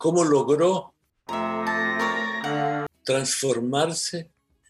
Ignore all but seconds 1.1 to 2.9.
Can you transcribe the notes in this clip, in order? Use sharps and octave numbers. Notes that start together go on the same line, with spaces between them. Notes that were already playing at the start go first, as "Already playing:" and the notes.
F2 C3 A3 E5 A#5
A5 A#6
A#4 C#5 D5
D3 F5 F#5